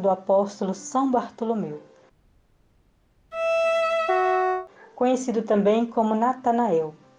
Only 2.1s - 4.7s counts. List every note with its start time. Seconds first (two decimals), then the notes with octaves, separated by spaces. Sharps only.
3.35 E5
4.09 F#4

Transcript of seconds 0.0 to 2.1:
do apóstolo São Bartolomeu,